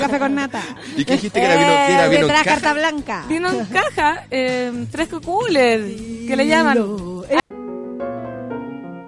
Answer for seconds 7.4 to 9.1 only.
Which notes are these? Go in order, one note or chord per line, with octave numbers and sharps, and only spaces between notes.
B3 G#4
F#3
B3
A#2 C#5
E4
C5
B3
C#3 A#4
C#3
F3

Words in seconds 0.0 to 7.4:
café con nata. ¿Y qué dijiste que era vino, que era Eh, vino en caja? carta blanca. Vino en caja, eh, fresco cooler, que le llaman. Esa,